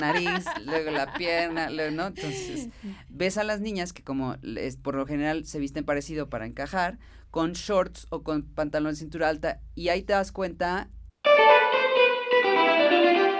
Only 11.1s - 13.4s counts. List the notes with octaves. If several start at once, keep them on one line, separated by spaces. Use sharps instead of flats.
D5
A4
B4
C5
B4
B4
G4
E4
E4
D4
F4
F4
G4